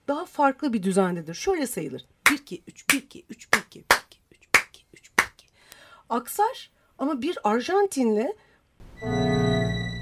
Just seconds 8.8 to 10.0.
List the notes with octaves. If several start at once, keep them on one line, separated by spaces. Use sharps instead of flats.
A#1 C#3 A3 B3 B6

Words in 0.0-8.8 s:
daha farklı bir düzendedir. Şöyle sayılır. 1-2-3, 1-2-3, 1-2, 1-2-3, 1-2-3, 1-2-3. Aksar ama bir Arjantinli